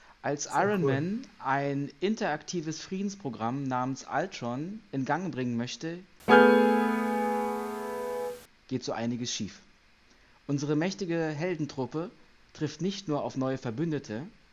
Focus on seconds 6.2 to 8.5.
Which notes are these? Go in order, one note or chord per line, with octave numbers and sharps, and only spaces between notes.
A3 B3 G#4 G#5 F6 G6